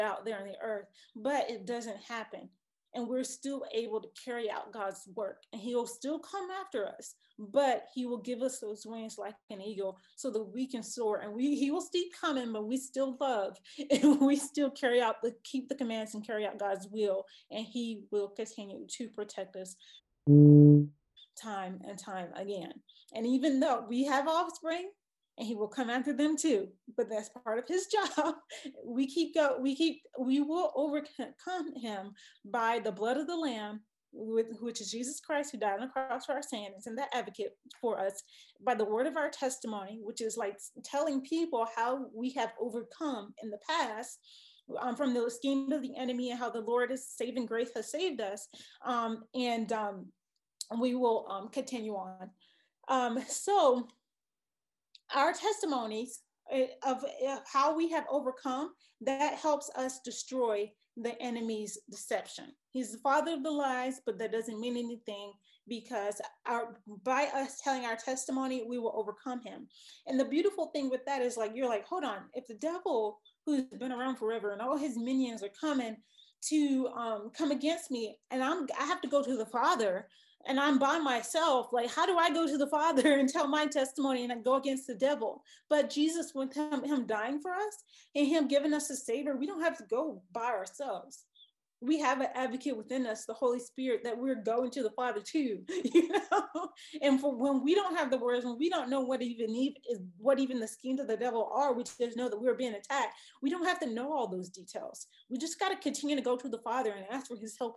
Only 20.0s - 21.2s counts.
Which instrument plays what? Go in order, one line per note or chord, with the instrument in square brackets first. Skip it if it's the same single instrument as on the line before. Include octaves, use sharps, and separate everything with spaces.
[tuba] D3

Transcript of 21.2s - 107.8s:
time and time again. And even though we have offspring, and he will come after them too but that's part of his job we keep go we keep we will overcome him by the blood of the lamb with, which is Jesus Christ who died on the cross for our sins and that advocate for us by the word of our testimony, which is like telling people how we have overcome in the past um, from the scheme of the enemy and how the Lord is saving grace has saved us. Um, and um, we will um, continue on. Um, so our testimonies eh, of how we have overcome, that helps us destroy the enemy's deception. He's the father of the lies, but that doesn't mean anything because our by us telling our testimony, we will overcome him. And the beautiful thing with that is like you're like, hold on, if the devil who's been around forever and all his minions are coming to um, come against me, and I'm I have to go to the Father, and I'm by myself. Like, how do I go to the Father and tell my testimony and go against the devil? But Jesus, with him, him dying for us and him giving us a savior, we don't have to go by ourselves. We have an advocate within us, the Holy Spirit, that we're going to the Father too, you know. And for when we don't have the words, when we don't know what even is what even the schemes of the devil are, we just know that we're being attacked. We don't have to know all those details. We just got to continue to go to the Father and ask for His help